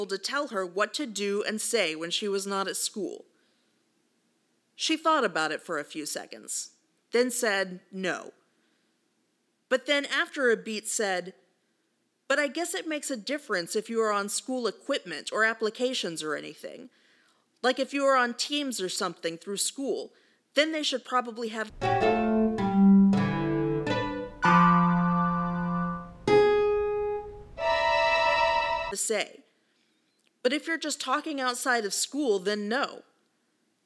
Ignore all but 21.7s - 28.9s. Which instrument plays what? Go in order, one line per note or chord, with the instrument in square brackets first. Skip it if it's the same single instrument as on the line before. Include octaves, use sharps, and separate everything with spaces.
[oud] C#4 F#4 G4
A3 F4 A4
G3
D3 E3
D4 B4
[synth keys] F3 A5 B5 D6 F#6
[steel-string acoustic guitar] G#4
[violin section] D5 E5 A#5 B5 E6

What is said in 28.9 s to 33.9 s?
a say. But if you're just talking outside of school, then no.